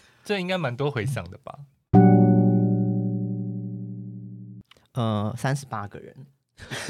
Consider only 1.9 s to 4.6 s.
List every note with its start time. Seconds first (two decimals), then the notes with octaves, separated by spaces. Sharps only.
1.93 A#2 F#3 G3 D4 G4 F#5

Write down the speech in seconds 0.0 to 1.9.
这应该蛮多回响的吧？